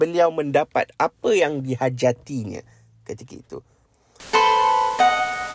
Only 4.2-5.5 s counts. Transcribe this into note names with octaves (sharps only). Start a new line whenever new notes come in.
A4 B4 C5 C6
D#5 F#5